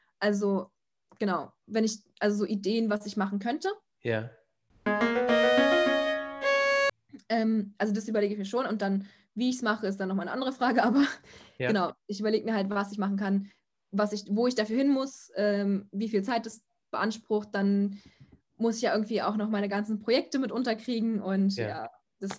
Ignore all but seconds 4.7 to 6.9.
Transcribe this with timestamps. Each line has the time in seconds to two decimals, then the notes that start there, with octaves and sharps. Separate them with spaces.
4.86 G#3
5.01 A#3
5.15 B3
5.29 A#3 D#5
5.43 B3
5.57 C#4
5.72 F4
5.86 C#4
6.43 C#5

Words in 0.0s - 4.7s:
Also genau, wenn ich, also so Ideen, was ich machen könnte. Ja.